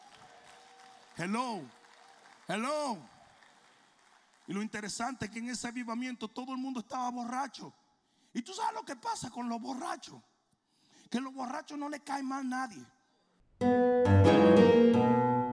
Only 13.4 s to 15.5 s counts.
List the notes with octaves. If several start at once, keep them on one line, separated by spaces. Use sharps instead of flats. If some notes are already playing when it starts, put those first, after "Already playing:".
B3
G2
E3 F#3 G#3 D#4 F4 C#5
A#3
B2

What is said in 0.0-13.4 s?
Hello. Hello. Y lo interesante es que en ese avivamiento todo el mundo estaba borracho. Y tú sabes lo que pasa con los borrachos. Que los borrachos no le cae mal a nadie.